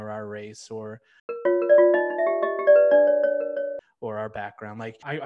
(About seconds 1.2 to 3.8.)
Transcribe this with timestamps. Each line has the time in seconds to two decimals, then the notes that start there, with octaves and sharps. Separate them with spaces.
1.29 A#4
1.45 F4 C#5
1.62 A#4
1.69 D5
1.78 F4
1.94 D#4 D#5
2.10 D#4
2.18 E5
2.26 G4
2.43 G4 D#5
2.59 G4
2.67 D5
2.76 B4
2.91 D4 D5
3.07 C#5
3.24 C#5
3.40 A#4
3.57 C#5